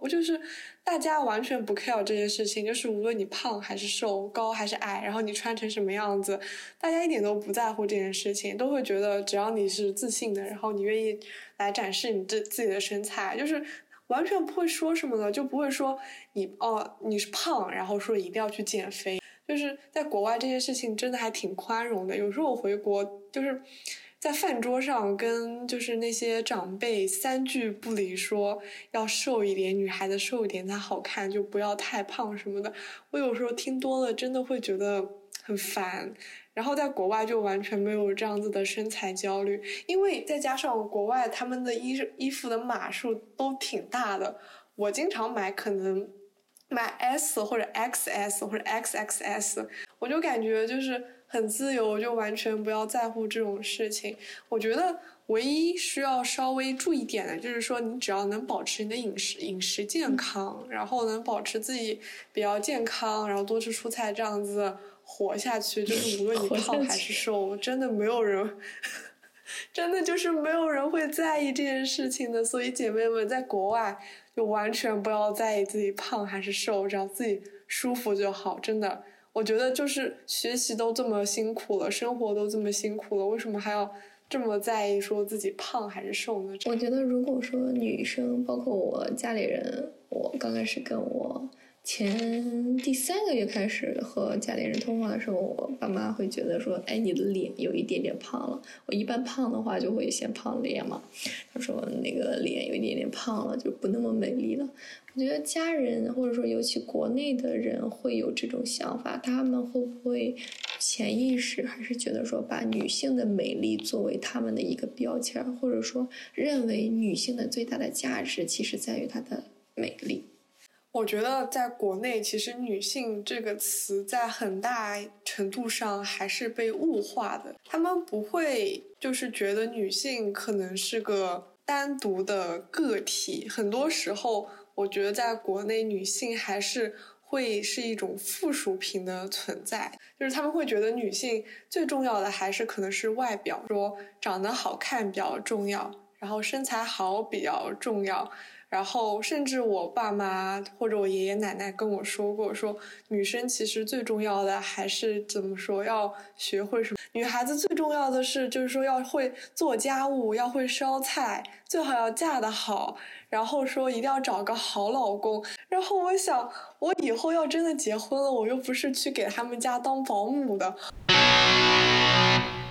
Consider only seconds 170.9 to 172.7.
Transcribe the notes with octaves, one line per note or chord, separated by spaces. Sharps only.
B2 F#3